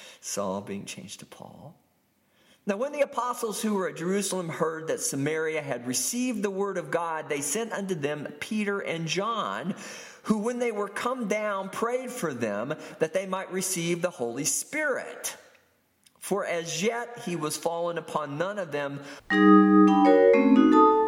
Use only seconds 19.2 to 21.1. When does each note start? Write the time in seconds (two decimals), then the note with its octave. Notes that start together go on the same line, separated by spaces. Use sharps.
19.30 G3 D#4 G#4 D#6
19.87 D4 G5 B5
20.05 F#4 A#4 C#5
20.34 A3 C4 C#4
20.56 D#4 F#4
20.72 A4 A5 D#6